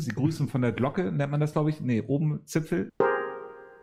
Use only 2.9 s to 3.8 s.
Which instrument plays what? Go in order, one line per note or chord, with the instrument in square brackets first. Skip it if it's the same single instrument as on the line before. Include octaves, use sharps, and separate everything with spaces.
[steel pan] G4 G#4 A#4 C5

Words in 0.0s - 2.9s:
Sie grüßen von der Glocke, nennt man das, glaube ich? Nee, oben Zipfel?